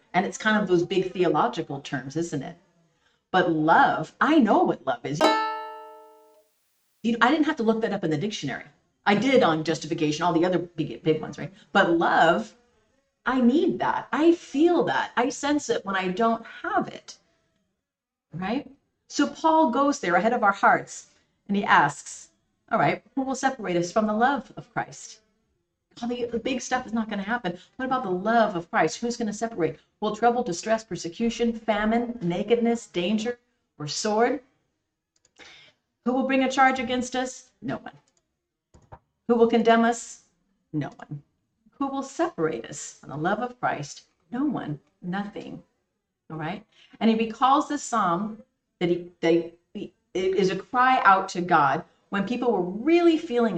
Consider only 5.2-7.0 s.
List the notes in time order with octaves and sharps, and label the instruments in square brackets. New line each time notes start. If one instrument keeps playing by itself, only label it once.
[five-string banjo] D#4 A4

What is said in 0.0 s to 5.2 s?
And it's kind of those big theological terms, isn't it? But love, I know what love is.